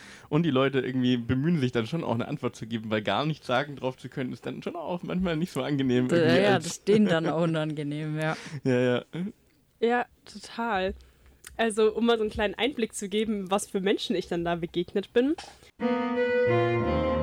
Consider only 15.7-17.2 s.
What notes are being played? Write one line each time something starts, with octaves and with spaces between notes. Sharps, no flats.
A#3 B3
B4
A#2 F4
D#2 C4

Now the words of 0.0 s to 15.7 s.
Und die Leute irgendwie bemühen sich dann schon auch eine Antwort zu geben, weil gar nichts sagen drauf zu können, ist dann schon auch manchmal nicht so angenehm. Ja, ja, das ist denen dann auch unangenehm, ja. Ja, ja. Ja, total. Also, um mal so einen kleinen Einblick zu geben, was für Menschen ich dann da begegnet bin.